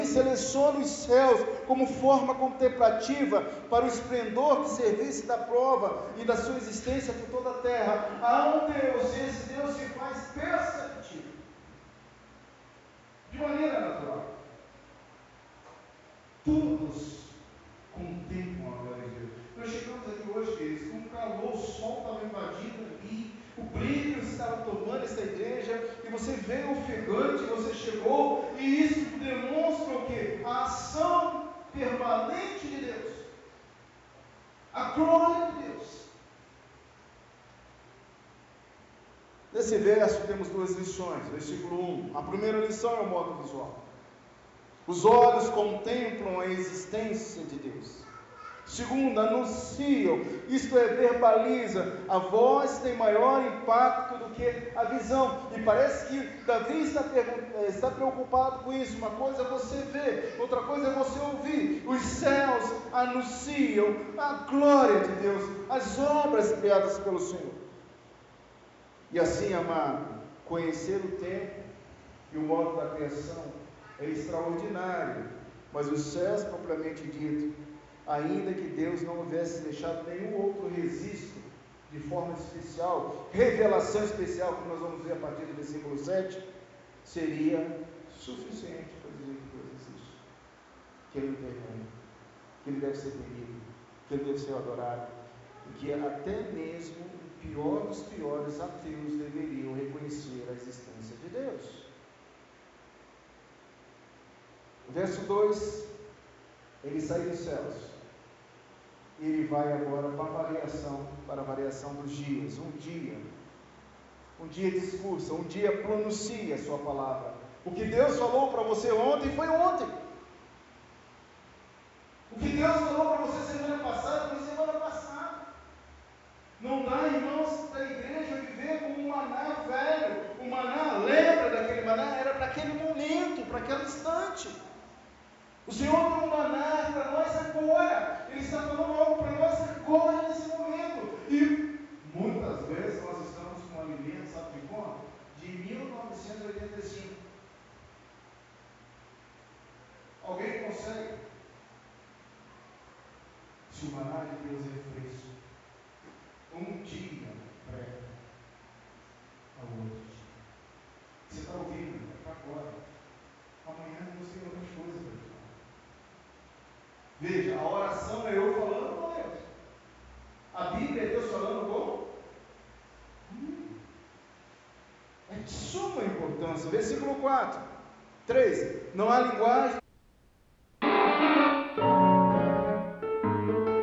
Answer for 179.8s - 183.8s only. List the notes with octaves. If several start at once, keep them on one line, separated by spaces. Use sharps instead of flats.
G#3 D4
D4
D#4 F4
C#4 D5
B2 F#3 C#4 A4 D5 A#5
F3 G#3 C#4
A4
G#2
A3
A4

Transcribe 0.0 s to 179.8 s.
seleciona os céus como forma contemplativa para o esplendor que servisse da prova e da sua existência por toda a terra. Há um Deus, e esse Deus se faz perceptível, de maneira natural. Todos contemplam a glória de Deus. Nós chegamos aqui hoje, queridos, com calor, o sol estava invadindo aqui o brilho estava tomando esta igreja, e você veio ofegante, você chegou, e isso demonstra o que? A ação permanente de Deus, a glória de Deus. Nesse verso temos duas lições. Versículo 1. A primeira lição é o modo visual. Os olhos contemplam a existência de Deus. Segundo, anunciam, isto é, verbaliza. A voz tem maior impacto do que a visão. E parece que Davi está, eh, está preocupado com isso. Uma coisa é você ver, outra coisa é você ouvir. Os céus anunciam a glória de Deus, as obras criadas pelo Senhor. E assim, amado, conhecer o tempo e o modo da criação é extraordinário. Mas os céus, propriamente dito, ainda que Deus não houvesse deixado nenhum outro registro de forma especial, revelação especial, como nós vamos ver a partir do versículo 7, seria suficiente para dizer que Deus existe, que Ele intervém, que Ele deve ser temido, que Ele deve ser adorado, e que até mesmo o pior dos piores ateus deveriam reconhecer a existência de Deus. Verso 2: Ele saiu dos céus ele vai agora para a variação, para a variação dos dias. Um dia, um dia discursa, um dia pronuncia a sua palavra. O que Deus falou para você ontem foi ontem. O que Deus falou para você semana passada foi semana passada. Não dá, irmãos, da igreja viver como um maná velho. O maná, lembra daquele maná? Era para aquele momento, para aquele instante. O Senhor tem um maná para nós agora. Ele está falando 1985. Alguém consegue? Se o maná de Deus é fresco, um dia pré ao outro dia. Você está ouvindo? É para agora. Amanhã Deus tem outras coisas para te falar. Veja, a oração é eu falando com Deus. A Bíblia é Deus falando com? Hum. É de suma importância. Versículo 4. 3. Não há linguagem